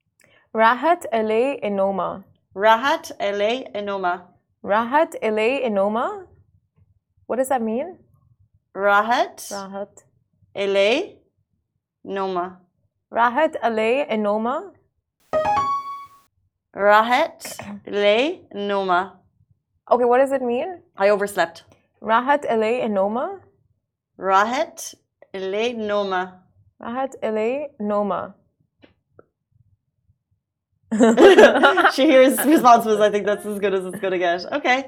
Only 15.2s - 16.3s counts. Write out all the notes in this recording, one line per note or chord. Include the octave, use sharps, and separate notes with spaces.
D#5
G#5
C#6